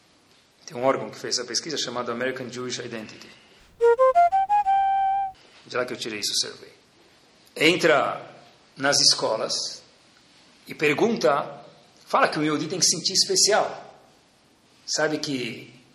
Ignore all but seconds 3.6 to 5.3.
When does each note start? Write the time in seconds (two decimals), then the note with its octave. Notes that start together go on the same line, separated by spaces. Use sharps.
3.81 A#4
3.98 C5
4.15 F5
4.32 G5
4.49 G#5
4.65 G5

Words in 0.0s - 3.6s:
Tem um órgão que fez essa pesquisa chamado American Jewish Identity.